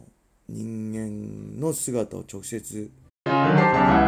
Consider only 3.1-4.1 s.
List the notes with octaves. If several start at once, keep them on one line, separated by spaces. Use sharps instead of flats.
C#3 F4 D#5
D3 D#3 F#3
D#4 G4 C5 A5 C7
B1 C#3 G4 A5
C#2 E3 E5 F#5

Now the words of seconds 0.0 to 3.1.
人間の姿を直接